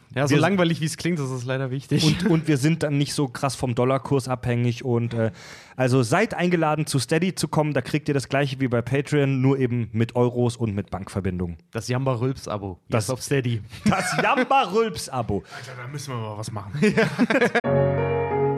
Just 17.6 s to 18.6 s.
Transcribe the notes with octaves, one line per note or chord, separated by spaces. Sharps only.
F#2 C#3 C#5
A#4
C#3 G#4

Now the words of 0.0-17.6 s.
Ja, so langweilig wie es klingt, das ist leider wichtig. und, und wir sind dann nicht so krass vom Dollarkurs abhängig. Und äh, also seid eingeladen, zu Steady zu kommen. Da kriegt ihr das gleiche wie bei Patreon, nur eben mit Euros und mit Bankverbindung. das Jamba Rülps-Abo. Das- auf Steady. Das Jamba-Rülps-Abo. Alter, da müssen wir mal was machen.